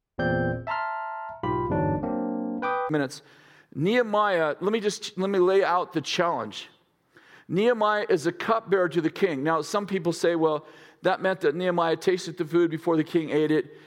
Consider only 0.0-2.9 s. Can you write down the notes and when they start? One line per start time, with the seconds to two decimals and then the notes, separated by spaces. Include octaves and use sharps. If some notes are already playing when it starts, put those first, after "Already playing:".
0.18 G1 E2 A#2 C4 D5 G6
0.67 E5 A5 A#5 C6 F6
1.43 B1 G#2 F4 G4 B5
1.70 G1 E2 G#2 D3 F#3 D4
2.03 F#3 A#3 C4 D4
2.62 B4 G5 D6 D#6